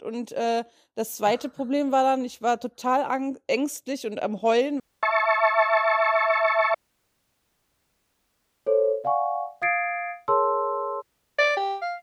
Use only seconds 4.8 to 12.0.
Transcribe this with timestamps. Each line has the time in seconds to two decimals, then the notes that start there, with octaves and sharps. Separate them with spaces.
5.03 E5 A5 C#6
8.66 A4 C5 C#5
9.04 D5 F5 F#5 G#5 C#6
9.62 F5 D#6 G#6 A6 C7 D7
10.28 G#4 A#4 C#5 A5 C6 E6
11.38 D5
11.57 G4
11.82 F5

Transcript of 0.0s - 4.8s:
Und äh, das zweite Problem war dann, ich war total ängstlich und am Heulen,